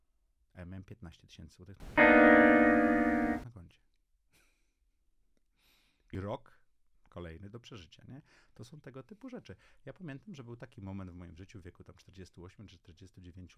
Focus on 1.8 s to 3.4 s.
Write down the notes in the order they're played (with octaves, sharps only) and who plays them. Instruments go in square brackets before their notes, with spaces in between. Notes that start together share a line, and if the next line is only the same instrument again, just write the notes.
[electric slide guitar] A#3 B3 D4 D#4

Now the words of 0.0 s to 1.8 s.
A ja miałem 15 tysięcy złotych